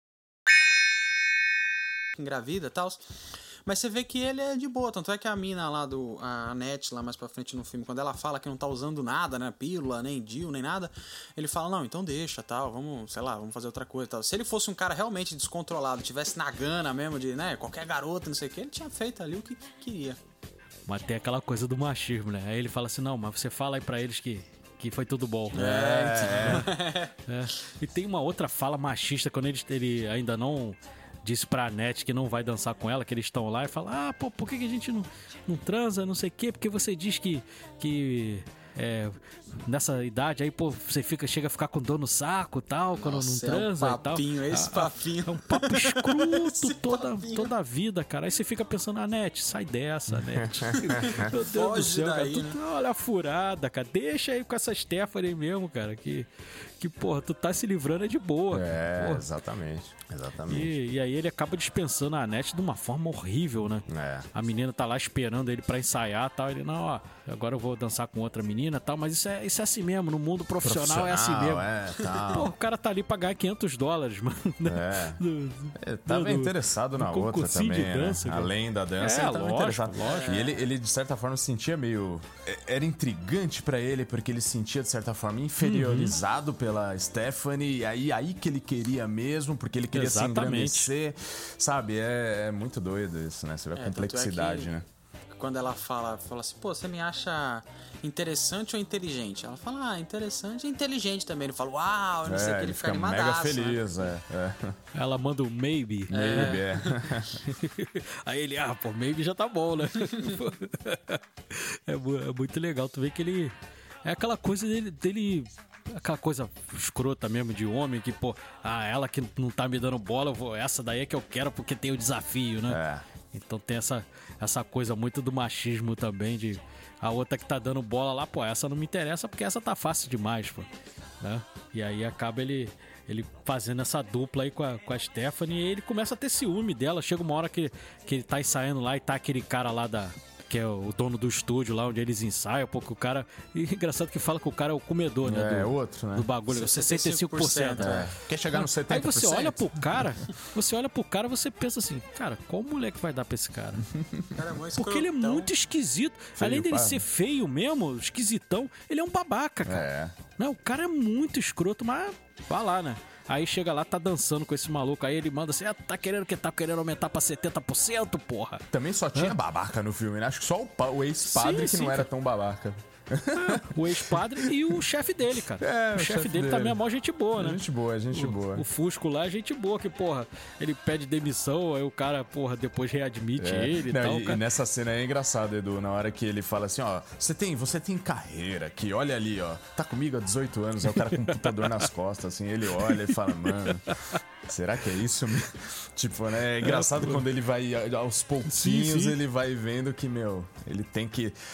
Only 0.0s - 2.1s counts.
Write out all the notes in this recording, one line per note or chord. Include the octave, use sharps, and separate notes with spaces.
G6 A6 A#6 C#7 D#7